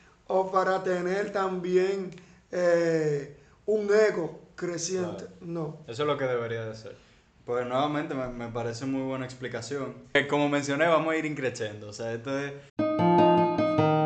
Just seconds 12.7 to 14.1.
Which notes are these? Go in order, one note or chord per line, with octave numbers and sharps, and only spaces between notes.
D#4
F3
D#4
D#4
D#4
D#3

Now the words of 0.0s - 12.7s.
o para tener también eh, un ego creciente, no. Eso es lo que debería de ser. Pues nuevamente me, me, parece muy buena explicación. Como mencioné, vamos a ir increciendo, o sea, esto es